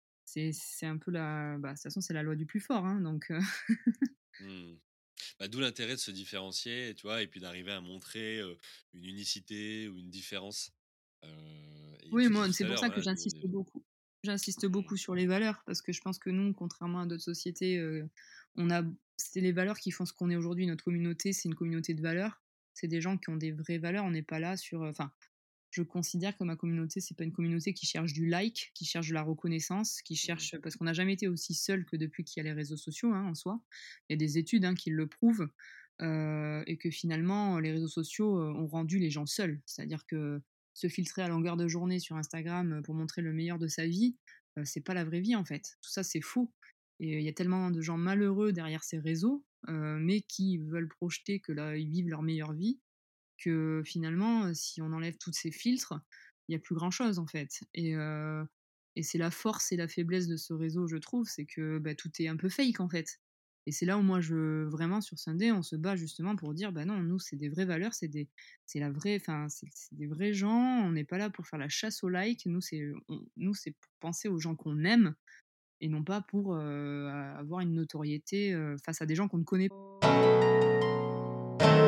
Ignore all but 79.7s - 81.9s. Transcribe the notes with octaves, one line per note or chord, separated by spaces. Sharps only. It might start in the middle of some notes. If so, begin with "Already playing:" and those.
Already playing: G3
B2 F#3 A3 C#4 B5
B5
A#5
A#5
C6
D#3 F#3 A3 C4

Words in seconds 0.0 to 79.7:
c'est c'est un peu la bah, de toute façon, c'est la loi du plus fort, hein, donc Mmh. Bah, d'où l'intérêt de se différencier, tu vois? Et puis d'arriver à montrer, une unicité ou une différence. Oui, moi, c'est pour ça que voilà, j'insiste beaucoup. J'insiste mmh. beaucoup sur les valeurs parce que je pense que nous, contrairement à d'autres sociétés, on a c'est les valeurs qui font ce qu'on est aujourd'hui. Notre communauté, c'est une communauté de valeurs. C'est des gens qui ont des vraies valeurs. On n'est pas là sur, enfin, je considère que ma communauté, c'est pas une communauté qui cherche du like, qui cherche de la reconnaissance, qui Mmh. cherche parce qu'on n'a jamais été aussi seul que depuis qu'il y a les réseaux sociaux, hein, en soi. Il y a des études, hein, qui le prouvent, et que finalement, les réseaux sociaux, ont rendu les gens seuls. C'est-à-dire que se filtrer à longueur de journée sur Instagram, heu, pour montrer le meilleur de sa vie, heu, c'est pas la vraie vie, en fait. Tout ça, c'est faux et il y a tellement de gens malheureux derrière ces réseaux, mais qui veulent projeter que là, ils vivent leur meilleure vie que finalement, si on enlève tous ces filtres, il y a plus grand chose en fait. Et c'est la force et la faiblesse de ce réseau, je trouve, c'est que, bah, tout est un peu fake en fait et c'est là où moi je vraiment sur Sunday, on se bat justement pour dire: «Bah non, nous c'est des vraies valeurs, c'est des c'est la vraie enfin, c'est des vrais gens, on n'est pas là pour faire la chasse aux likes, nous c'est on nous c'est pour penser aux gens qu'on aime et non pas pour, heu, avoir une notoriété, heu, face à des gens qu'on ne connaît